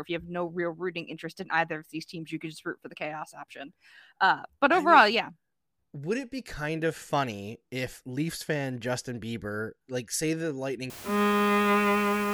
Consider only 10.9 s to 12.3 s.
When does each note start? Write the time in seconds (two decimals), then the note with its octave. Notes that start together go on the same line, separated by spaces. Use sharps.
11.08 G#3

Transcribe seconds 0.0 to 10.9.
If you have no real rooting interest in either of these teams, you could just root for the chaos option. Uh, but overall, yeah would it be kind of funny if Leafs fan Justin Bieber, like, say the Lightning